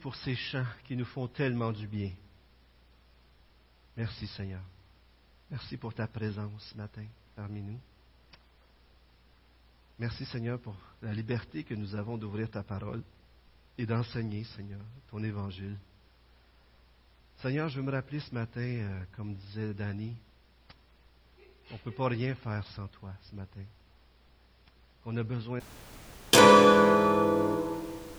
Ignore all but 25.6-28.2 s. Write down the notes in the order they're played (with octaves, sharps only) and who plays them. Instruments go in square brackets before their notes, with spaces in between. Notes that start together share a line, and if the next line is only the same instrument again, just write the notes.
[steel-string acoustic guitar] G#2 E3 D4 B4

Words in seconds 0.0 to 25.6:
pour ces chants qui nous font tellement du bien. Merci, Seigneur. Merci pour ta présence ce matin parmi nous. Merci, Seigneur, pour la liberté que nous avons d'ouvrir ta parole et d'enseigner, Seigneur, ton évangile. Seigneur, je veux me rappeler ce matin, euh, comme disait Danny, on ne peut pas rien faire sans toi ce matin. On a besoin